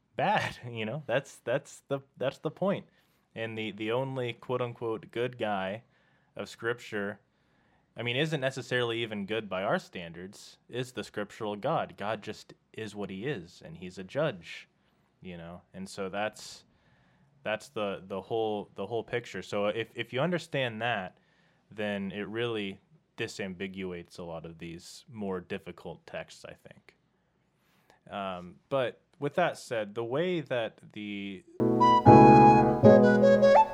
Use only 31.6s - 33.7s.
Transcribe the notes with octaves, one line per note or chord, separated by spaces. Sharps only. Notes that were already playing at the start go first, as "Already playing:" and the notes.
Already playing: B2 A3 E4
B5
C#2 B2 A3 E4 G#5
B2 G#3 B3 C#5
B4
C#5
C#5
A5